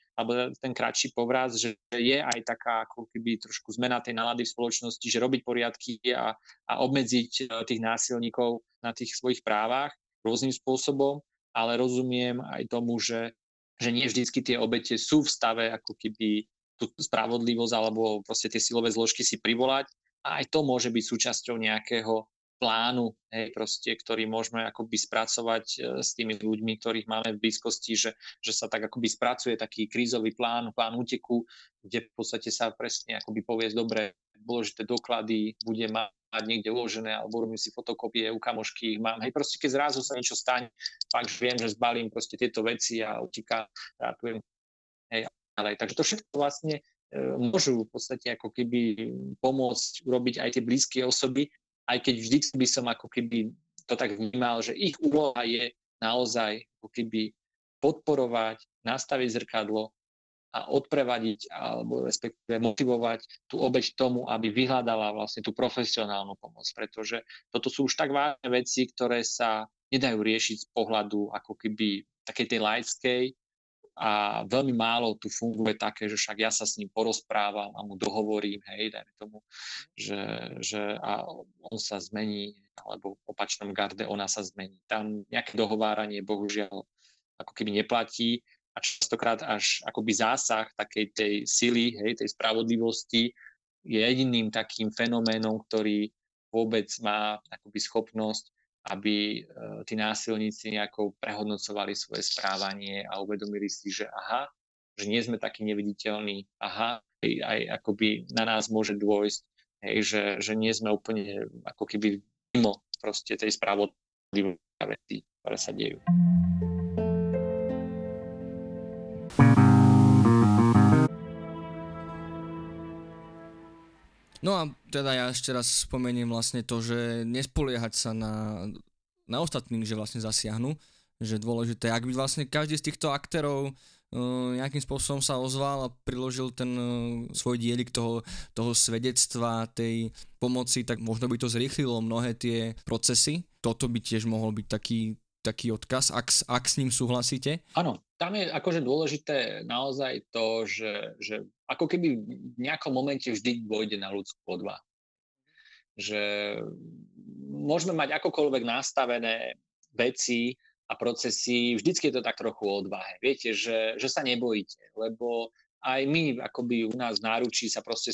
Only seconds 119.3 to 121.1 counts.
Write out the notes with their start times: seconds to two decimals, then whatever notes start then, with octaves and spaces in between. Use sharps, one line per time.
119.39 A#2 C#3
119.57 G#2 C3
120.25 A#2
120.42 G#2
120.58 A#2
120.75 G#2 C3
120.92 C3 D#3